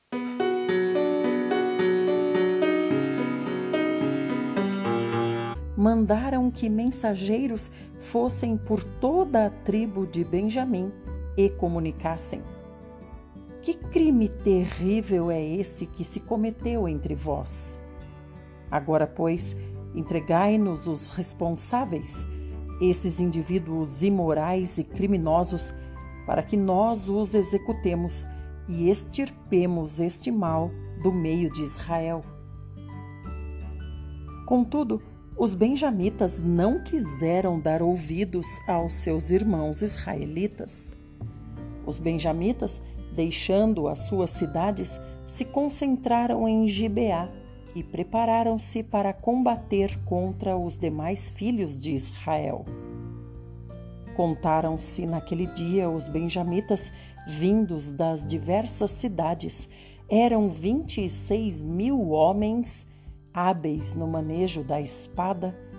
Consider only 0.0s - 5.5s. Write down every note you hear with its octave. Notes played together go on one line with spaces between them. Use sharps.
B3
F#4
F#3
D4
B3
F#4
F#3
D4
F#3
D#4
C#3
B3
F#3
D#4
C#3
B3
G3
A#2
A#2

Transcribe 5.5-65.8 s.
mandaram que mensageiros fossem por toda a tribo de Benjamim e comunicassem: Que crime terrível é esse que se cometeu entre vós? Agora, pois, entregai-nos os responsáveis, esses indivíduos imorais e criminosos, para que nós os executemos e extirpemos este mal do meio de Israel. Contudo, os benjamitas não quiseram dar ouvidos aos seus irmãos israelitas. Os benjamitas, deixando as suas cidades, se concentraram em Gibeá e prepararam-se para combater contra os demais filhos de Israel. Contaram-se naquele dia os benjamitas vindos das diversas cidades. Eram vinte e seis mil homens hábeis no manejo da espada,